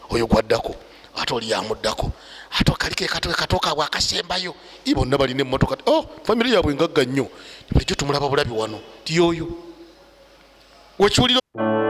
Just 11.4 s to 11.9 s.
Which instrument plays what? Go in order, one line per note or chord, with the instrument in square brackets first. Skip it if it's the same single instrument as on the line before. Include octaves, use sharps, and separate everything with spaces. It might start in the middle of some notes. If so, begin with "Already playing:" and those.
[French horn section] A2 [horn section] D3 A3 D4 A4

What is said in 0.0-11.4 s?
oyo gwaddako ate oli yamuddako ate kalikekatoka bwakasembayo i bonna balina emotoka o famiry yabwe ngagga nnyo. Bulijjo tumulaba bulabi wano tiyoyo wekiwulira